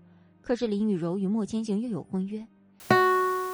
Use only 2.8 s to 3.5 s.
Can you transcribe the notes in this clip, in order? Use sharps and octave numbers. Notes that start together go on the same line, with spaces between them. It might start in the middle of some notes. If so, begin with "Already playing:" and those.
F#4